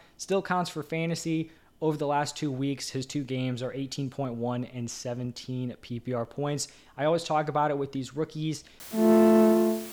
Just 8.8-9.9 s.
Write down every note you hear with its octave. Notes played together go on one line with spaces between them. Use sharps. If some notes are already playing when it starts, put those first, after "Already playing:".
A3 F4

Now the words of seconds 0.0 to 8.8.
Still counts for fantasy. Over the last two weeks, his two games are 18.1 and 17 PPR points. I always talk about it with these rookies.